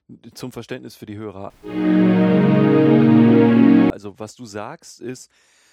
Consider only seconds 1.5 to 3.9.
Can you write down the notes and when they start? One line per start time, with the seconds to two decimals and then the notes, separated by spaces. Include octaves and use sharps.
1.62 A#2 F#3 D#4 G#4
2.10 C#3 G#3 D#4 A#4
2.58 A#2 A#3 D#4 G#4
3.06 A#2 A#3 C#4 F#4
3.54 F#3 C#4 D#4